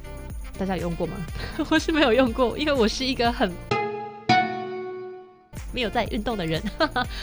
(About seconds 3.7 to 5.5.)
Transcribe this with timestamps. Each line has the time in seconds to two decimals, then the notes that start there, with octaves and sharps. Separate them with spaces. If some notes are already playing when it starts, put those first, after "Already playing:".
3.71 G#4
4.29 F#4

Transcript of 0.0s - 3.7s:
大家有用过吗？我是没有用过，因为我是一个很。